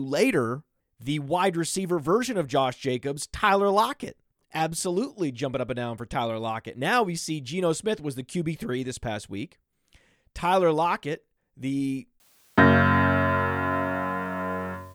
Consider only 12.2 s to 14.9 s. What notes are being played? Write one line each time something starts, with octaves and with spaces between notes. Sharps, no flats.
F#2 C#3 A#3 G6 A#6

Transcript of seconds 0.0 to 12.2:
later, the wide receiver version of Josh Jacobs, Tyler Lockett, absolutely jumping up and down for Tyler Lockett. Now we see Geno Smith was the QB3 this past week. Tyler Lockett, the,